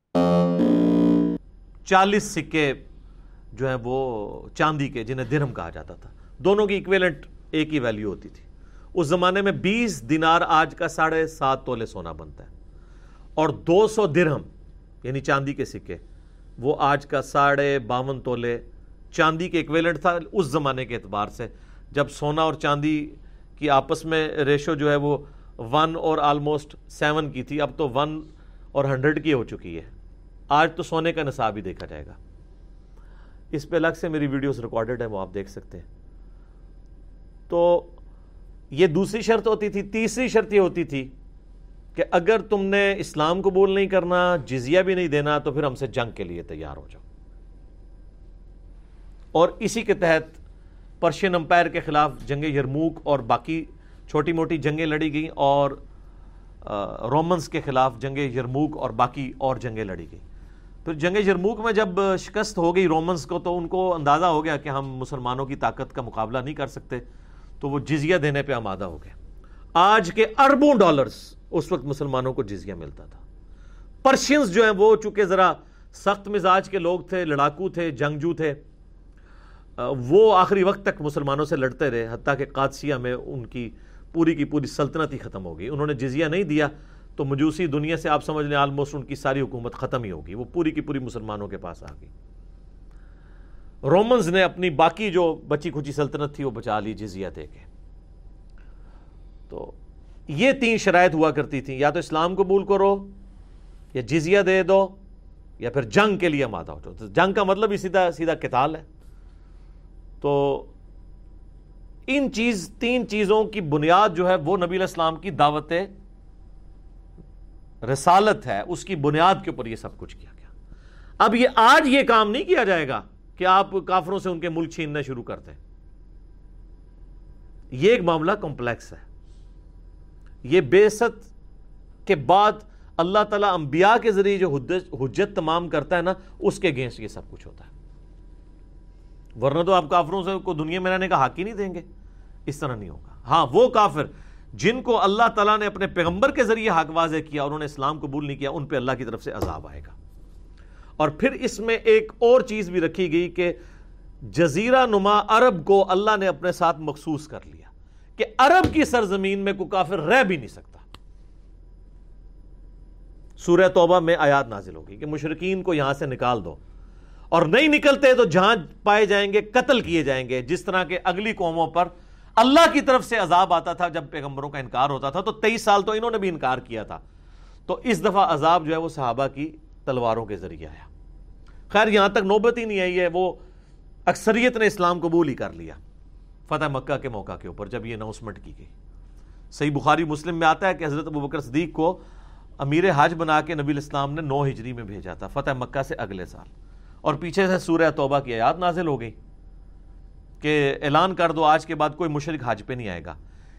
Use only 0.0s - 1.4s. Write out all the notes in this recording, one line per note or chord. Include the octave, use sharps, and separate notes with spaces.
F2
A#1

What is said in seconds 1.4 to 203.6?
چالیس سکے جو ہیں وہ چاندی کے جنہیں درہم کہا جاتا تھا۔ دونوں کی اکویلنٹ ایک ہی ویلیو ہوتی تھی۔ اس زمانے میں بیس دینار آج کا ساڑھے سات تولے سونا بنتا ہے۔ اور دو سو درہم یعنی چاندی کے سکے، وہ آج کا ساڑھے باون تولے چاندی کے اکویلنٹ تھا اس زمانے کے اعتبار سے۔ جب سونا اور چاندی کی آپس میں ریشو جو ہے وہ ون اور آلموسٹ سیون کی تھی، اب تو ون اور ہنڈریڈ کی ہو چکی ہے۔ آج تو سونے کا نصاب ہی دیکھا جائے گا۔ اس پہ الگ سے میری ویڈیوز ریکارڈڈ ہے وہ آپ دیکھ سکتے ہیں۔ تو یہ دوسری شرط ہوتی تھی، تیسری شرط یہ ہوتی تھی کہ اگر تم نے اسلام قبول نہیں کرنا، جزیہ بھی نہیں دینا، تو پھر ہم سے جنگ کے لیے تیار ہو جاؤ۔ اور اسی کے تحت پرشین امپائر کے خلاف جنگ یرموک اور باقی چھوٹی موٹی جنگیں لڑی گئیں اور رومنز کے خلاف جنگ یرموک اور باقی اور جنگیں لڑی گئیں۔ پھر جنگ یرموک میں جب شکست ہو گئی رومنز کو تو ان کو اندازہ ہو گیا کہ ہم مسلمانوں کی طاقت کا مقابلہ نہیں کر سکتے، تو وہ جزیہ دینے پہ آمادہ ہو گئے۔ آج کے اربوں ڈالرز اس وقت مسلمانوں کو جزیہ ملتا تھا۔ پرشینز جو ہیں وہ چونکہ ذرا سخت مزاج کے لوگ تھے، لڑاکو تھے، جنگجو تھے وہ آخری وقت تک مسلمانوں سے لڑتے رہے، حتیٰ کہ قادسیہ میں ان کی پوری کی پوری سلطنت ہی ختم ہو گئی انہوں نے جزیہ نہیں دیا تو مجوسی دنیا سے آپ سمجھ لیں آلموسٹ ان کی ساری حکومت ختم ہی ہوگی۔ وہ پوری کی پوری مسلمانوں کے پاس آ گئی۔ رومنز نے اپنی باقی جو بچی کھچی سلطنت تھی وہ بچا لی جزیہ دے کے۔ تو یہ تین شرائط ہوا کرتی تھیں۔ یا تو اسلام قبول کرو یا جزیہ دے دو یا پھر جنگ کے لیے مادہ ہو جنگ کا مطلب ہی سیدھا سیدھا کتال ہے۔ تو ان چیز، تین چیزوں کی بنیاد جو ہے، وہ نبی الاسلام کی دعوت رسالت ہے۔ اس کی بنیاد کے اوپر یہ سب کچھ کیا گیا۔ اب یہ آج یہ کام نہیں کیا جائے گا کہ آپ کافروں سے ان کے ملک چھیننا شروع کر دیں۔ یہ ایک معاملہ کمپلیکس ہے۔ یہ بے ست کے بعد اللہ تعالیٰ انبیاء کے ذریعے جو حجت تمام کرتا ہے نا، اس کے گینسٹ یہ سب کچھ ہوتا ہے۔ ورنہ تو آپ کافروں سے کو دنیا میں رہنے کا حق ہی نہیں دیں گے۔ اس طرح نہیں ہوگا۔ ہاں وہ کافر جن کو اللہ تعالیٰ نے اپنے پیغمبر کے ذریعے حق واضح کیا انہوں نے اسلام قبول نہیں کیا، ان پہ اللہ کی طرف سے عذاب آئے گا۔ اور پھر اس میں ایک اور چیز بھی رکھی گئی کہ جزیرہ نما عرب کو اللہ نے اپنے ساتھ مخصوص کر لیا کہ عرب کی سرزمین میں کوئی کافر رہ بھی نہیں سکتا۔ سورہ توبہ میں آیات نازل ہوگی کہ مشرقین کو یہاں سے نکال دو۔ اور نہیں نکلتے تو جہاں پائے جائیں گے، قتل کیے جائیں گے۔ جس طرح کے اگلی قوموں پر اللہ کی طرف سے عذاب آتا تھا جب پیغمبروں کا انکار ہوتا تھا، تو تیئیس سال تو انہوں نے بھی انکار کیا تھا۔ تو اس دفعہ عذاب جو ہے وہ صحابہ کی تلواروں کے ذریعے آیا۔ خیر، یہاں تک نوبت ہی نہیں آئی ہے وہ اکثریت نے اسلام قبول ہی کر لیا۔ فتح مکہ کے موقع کے اوپر جب یہ اناؤنسمنٹ کی گئی۔ صحیح بخاری مسلم میں آتا ہے کہ حضرت ابو بکر صدیق کو امیر حج بنا کے نبی الاسلام نے نو ہجری میں بھیجا تھا، فتح مکہ سے اگلے سال۔ اور پیچھے سے سورہ توبہ کی آیات نازل ہو گئی کہ اعلان کر دو آج کے بعد کوئی مشرق حج پہ نہیں آئے گا۔